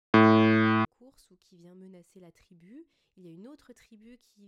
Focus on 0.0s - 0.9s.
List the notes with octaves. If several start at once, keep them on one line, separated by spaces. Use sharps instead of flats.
A2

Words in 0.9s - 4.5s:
course ou qui vient menacer la tribu, il y a une autre tribu qui